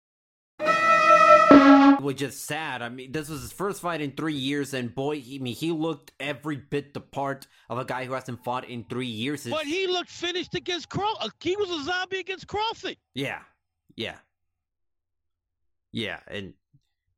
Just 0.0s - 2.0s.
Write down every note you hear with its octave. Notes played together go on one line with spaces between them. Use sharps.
D#5 E5
C#4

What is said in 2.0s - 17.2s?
was just sad. I mean, this was his first fight in three years, and boy, he, I mean, he looked every bit the part of a guy who hasn't fought in three years. But he looked finished against Crawford. Uh, he was a zombie against Crawford. Yeah, yeah, yeah, and